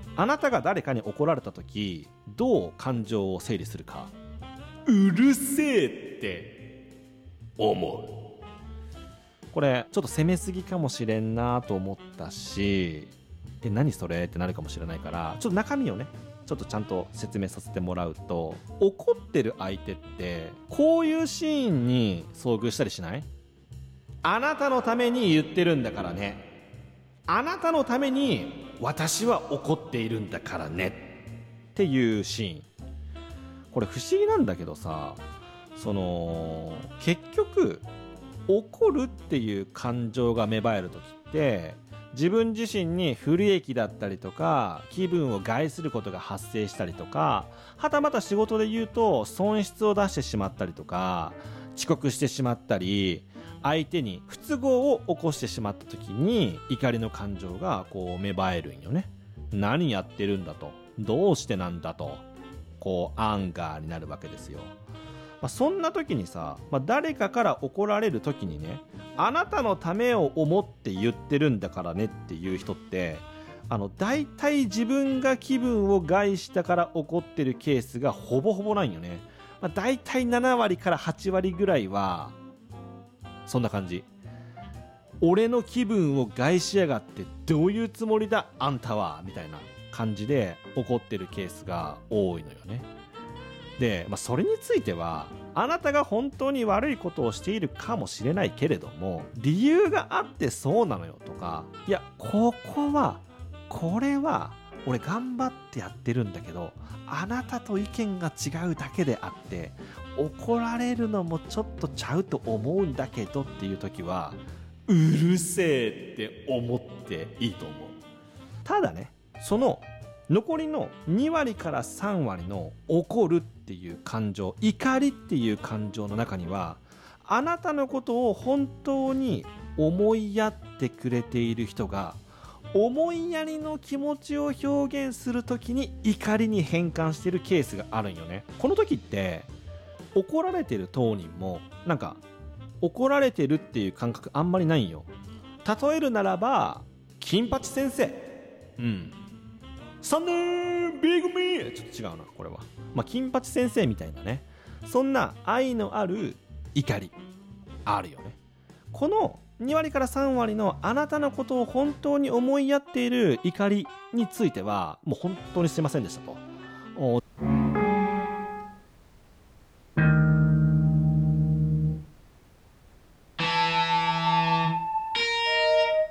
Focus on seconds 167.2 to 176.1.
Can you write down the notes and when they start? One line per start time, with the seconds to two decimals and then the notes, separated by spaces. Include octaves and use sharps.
167.38 D2 C#3
167.75 G3 G#4
169.97 D2 D#3
173.40 E3 A5
175.16 A#4
175.46 D#5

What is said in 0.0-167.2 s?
あなたが誰かに怒られた時、どう感情を整理するか。うるせえって思う。これ、ちょっと攻めすぎかもしれんなと思ったし、え、何それってなるかもしれないから、ちょっと中身をね、ちょっとちゃんと説明させてもらうと、怒ってる相手って、こういうシーンに遭遇したりしない？あなたのために言ってるんだからね。あなたのために私は怒っているんだからね。っていうシーン。これ不思議なんだけどさ、その、結局、怒るっていう感情が芽生える時って、自分自身に不利益だったりとか、気分を害することが発生したりとか、はたまた仕事で言うと損失を出してしまったりとか、遅刻してしまったり、相手に不都合を起こしてしまった時に怒りの感情がこう芽生えるんよね。何やってるんだと。どうしてなんだと。こうアンガーになるわけですよ。まあ、そんな時にさ、まあ、誰かから怒られる時にね、あなたのためを思って言ってるんだからねっていう人って、あの、大体自分が気分を害したから怒ってるケースがほぼほぼないんよね。まあ、大体7割から8割ぐらいは、そんな感じ。俺の気分を害しやがってどういうつもりだあんたはみたいな感じで怒ってるケースが多いのよね。で、まあ、それについては、あなたが本当に悪いことをしているかもしれないけれども、理由があってそうなのよとか、いや、ここは、これは、俺頑張ってやってるんだけど、あなたと意見が違うだけであって、怒られるのもちょっとちゃうと思うんだけどっていう時は、うるせえって思っていいと思う。ただね、その 残りの2割から3割の怒るっていう感情、怒りっていう感情の中には、あなたのことを本当に思いやってくれている人が思いやりの気持ちを表現するときに怒りに変換してるケースがあるんよね。この時って、怒られてる当人も、なんか、怒られてるっていう感覚あんまりないんよ。例えるならば、金八先生。うん。サンデービッグミーちょっと違うな、これは。まあ、金八先生みたいなね。そんな愛のある怒り。あるよね。この2割から3割のあなたのことを本当に思いやっている怒りについては、もう本当にすいませんでしたと。